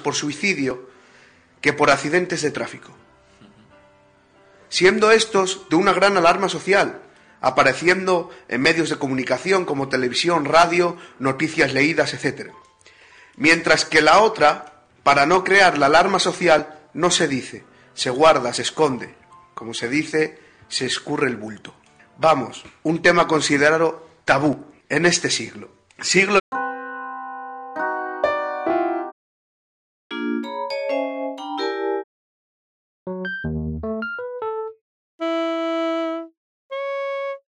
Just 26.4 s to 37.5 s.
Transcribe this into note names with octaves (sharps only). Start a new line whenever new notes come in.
C4 B4
D#4 F#4
D5
E4 F4 G4
A#3 D4 F4 G#4
G#4 C#5 A#5 B5
G#4 C#5 D#5 A5
C#4 C5 D#5 E5 G#5
D4 G5 A#5 B5
E4 G4 A#4 D5 G#5 A5
F#3
G6
D#2
A3
F6
B4
A4
E4
C#5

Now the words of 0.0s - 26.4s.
por suicidio que por accidentes de tráfico. Siendo estos de una gran alarma social, apareciendo en medios de comunicación como televisión, radio, noticias leídas, etc. Mientras que la otra, para no crear la alarma social, no se dice, se guarda, se esconde. Como se dice, se escurre el bulto. Vamos, un tema considerado tabú en este siglo. Siglo